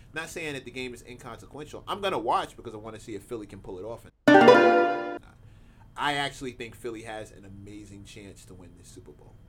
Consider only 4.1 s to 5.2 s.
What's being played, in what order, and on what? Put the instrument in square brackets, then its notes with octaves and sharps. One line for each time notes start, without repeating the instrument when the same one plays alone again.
[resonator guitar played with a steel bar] D4
G4
A#3
B4
F4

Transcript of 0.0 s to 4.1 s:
Not saying that the game is inconsequential. I'm gonna watch because I want to see if Philly can pull it off or